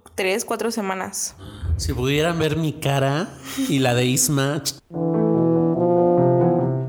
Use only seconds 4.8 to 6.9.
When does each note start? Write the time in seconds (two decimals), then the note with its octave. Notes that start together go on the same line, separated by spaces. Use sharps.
4.93 D3 E3
5.14 A3 E4
5.34 B2
5.55 B3 D4
5.76 B2 F3
5.96 B3
6.02 D4
6.17 C3
6.39 E3 B3 E4
6.59 C3